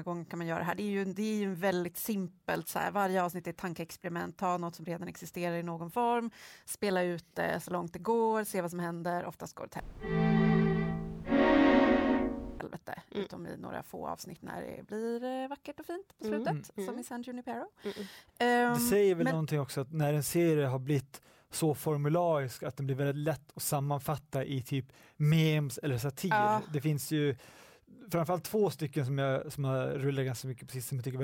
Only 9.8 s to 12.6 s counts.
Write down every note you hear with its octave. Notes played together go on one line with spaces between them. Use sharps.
E3 A3 G4
A#3 C4 C#4 D#4 F#4